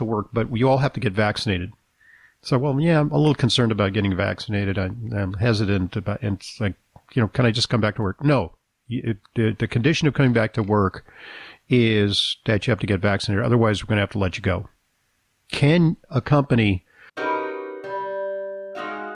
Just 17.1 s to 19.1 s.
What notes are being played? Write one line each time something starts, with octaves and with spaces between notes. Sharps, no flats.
C#4 D#4 F#4 G4 A#4 B4
G3
G#3 D#4 F#4 F5